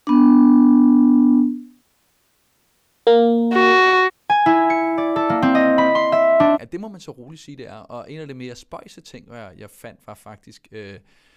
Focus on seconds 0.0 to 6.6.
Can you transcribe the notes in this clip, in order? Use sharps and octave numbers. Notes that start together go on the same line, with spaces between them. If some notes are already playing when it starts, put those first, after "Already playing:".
B3 D4
A#3
F#4
G#5
E4
C#7
D5
A4
A#3
C4
D#5
B5
C6
E5
D4